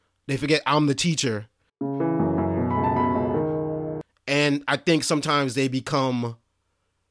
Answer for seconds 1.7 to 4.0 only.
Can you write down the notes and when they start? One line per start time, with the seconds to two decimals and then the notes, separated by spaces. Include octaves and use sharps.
1.81 C#3
2.00 E3
2.19 F#2
2.38 F#2
2.57 B2
2.70 B5
2.77 C#2
2.83 A5
2.96 B2 B5
3.15 C#2
3.34 D#3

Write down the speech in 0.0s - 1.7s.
They forget I'm the teacher